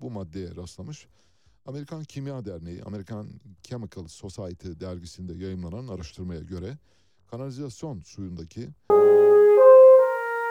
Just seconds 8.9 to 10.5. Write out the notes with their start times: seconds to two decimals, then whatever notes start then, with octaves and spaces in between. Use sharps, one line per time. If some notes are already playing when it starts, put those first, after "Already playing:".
Already playing: G#2 G3 G#4
9.57 C5
9.98 A#4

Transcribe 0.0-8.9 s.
Bu maddeye rastlamış. Amerikan Kimya Derneği, Amerikan Chemical Society dergisinde yayınlanan araştırmaya göre kanalizasyon suyundaki